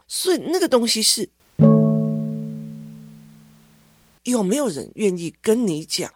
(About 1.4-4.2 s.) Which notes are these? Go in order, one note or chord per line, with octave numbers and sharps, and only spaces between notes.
D#3 A3 C#5